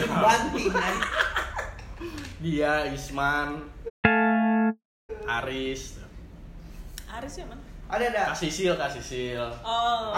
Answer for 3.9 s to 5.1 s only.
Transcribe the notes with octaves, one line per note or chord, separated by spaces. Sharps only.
A3 A4 F5 G#5 A5